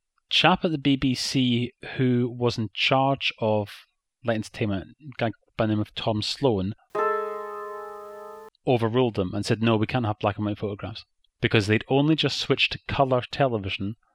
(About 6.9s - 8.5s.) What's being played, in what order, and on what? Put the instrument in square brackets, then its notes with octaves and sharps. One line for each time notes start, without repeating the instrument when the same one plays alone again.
[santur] G#3 A4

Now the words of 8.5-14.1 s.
overruled them and said, no, we can't have black and white photographs because they'd only just switched to colour television